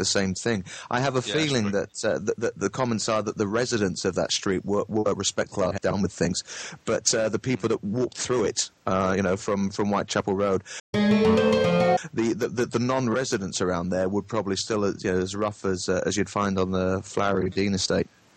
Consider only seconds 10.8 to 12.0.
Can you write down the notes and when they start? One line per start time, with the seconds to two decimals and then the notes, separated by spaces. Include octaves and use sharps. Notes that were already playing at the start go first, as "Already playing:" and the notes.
10.94 G#3
11.11 A3
11.25 F#2
11.37 C5
11.52 C5
11.64 F3
11.80 F#4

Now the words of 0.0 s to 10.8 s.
the same thing. I have a Yeah, feeling that, uh, that, that the comments are that the residents of that street were, were respectful and down with things, but uh, the people that walked through it, uh, you know, from, from Whitechapel Road,